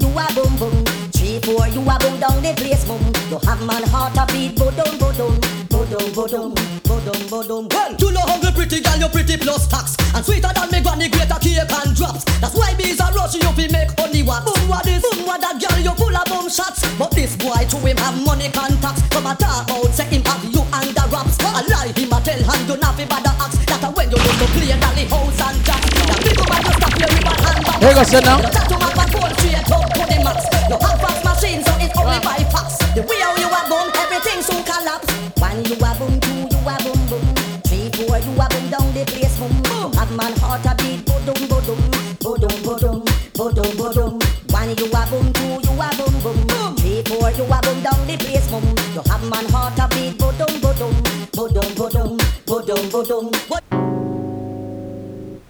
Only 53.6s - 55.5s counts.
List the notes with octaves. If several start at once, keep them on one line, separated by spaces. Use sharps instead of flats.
G#2 C3 F#3